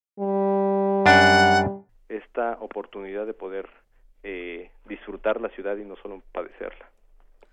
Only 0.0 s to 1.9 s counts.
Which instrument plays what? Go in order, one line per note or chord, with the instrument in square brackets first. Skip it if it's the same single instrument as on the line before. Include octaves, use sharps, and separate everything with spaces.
[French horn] G3
[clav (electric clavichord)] F#2 D4 [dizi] F#5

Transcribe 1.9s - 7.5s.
esta oportunidad de poder eh, disfrutar la ciudad y no solo padecerla.